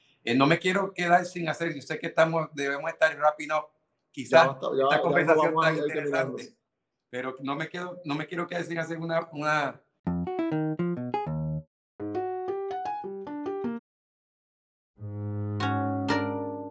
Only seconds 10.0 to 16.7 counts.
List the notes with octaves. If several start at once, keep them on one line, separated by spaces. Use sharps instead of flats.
F2
F#4
E4
D#3
F3
B2
G#4
D#2
G#2
F#4
G4
F#5
G#5
G3
D4
G4
A#3
G#2
C#4 F#4
D4 A#4 D5